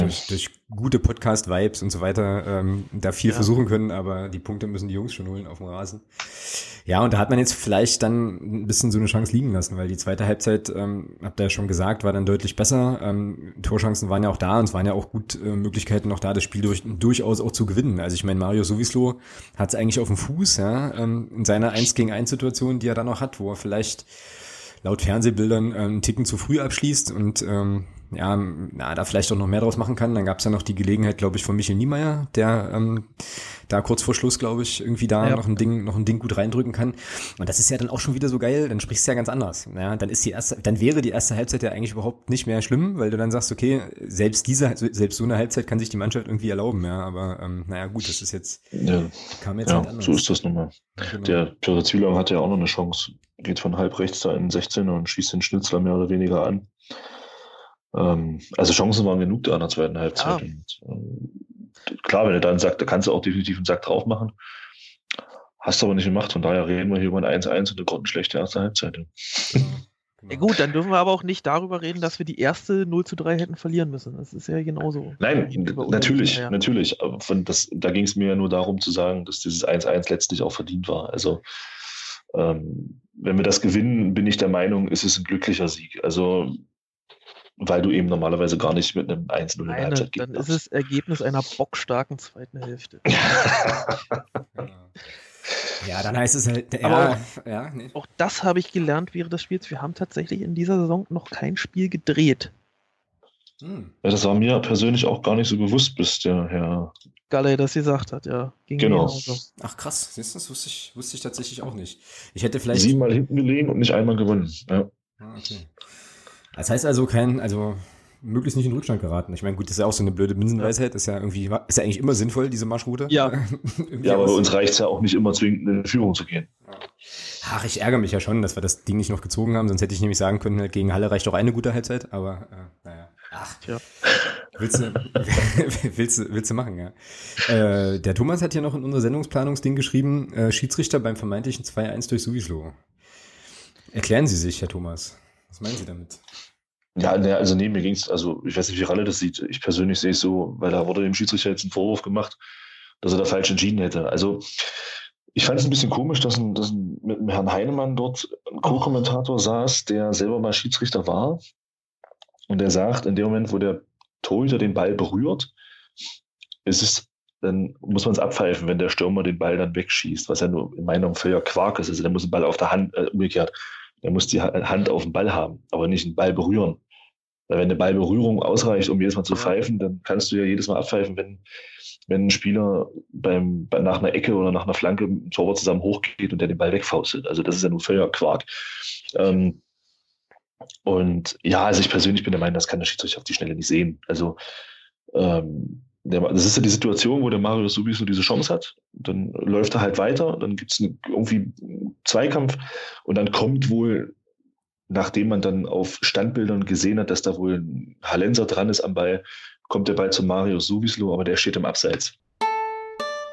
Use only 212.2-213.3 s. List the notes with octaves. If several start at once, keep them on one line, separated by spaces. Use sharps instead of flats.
A4
D5